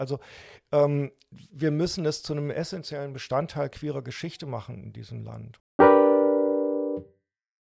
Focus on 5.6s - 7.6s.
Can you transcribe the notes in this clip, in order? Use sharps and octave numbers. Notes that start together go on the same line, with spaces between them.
D4 G4 A#4 B4 D5